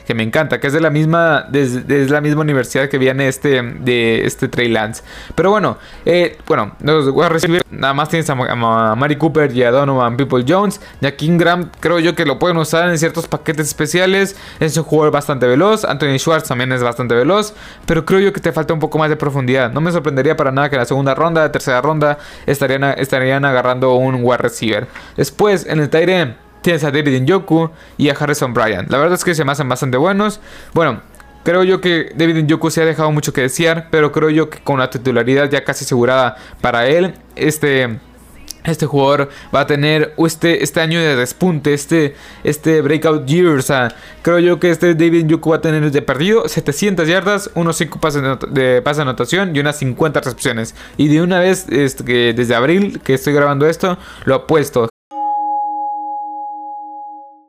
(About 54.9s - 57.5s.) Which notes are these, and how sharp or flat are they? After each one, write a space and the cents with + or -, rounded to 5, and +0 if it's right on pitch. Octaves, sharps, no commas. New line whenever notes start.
D#4 -20 C#5 +0 G#5 +0